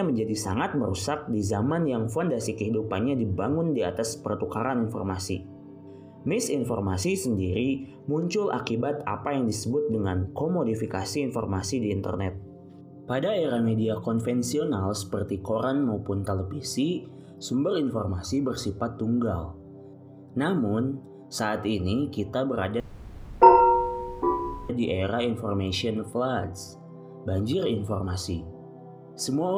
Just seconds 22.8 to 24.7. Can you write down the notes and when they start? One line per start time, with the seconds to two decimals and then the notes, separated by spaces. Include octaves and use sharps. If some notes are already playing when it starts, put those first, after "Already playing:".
23.42 F#4 B4 F5 A#5
24.22 C#4 F4 G#4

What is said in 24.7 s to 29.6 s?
di era information floods, banjir informasi. Semua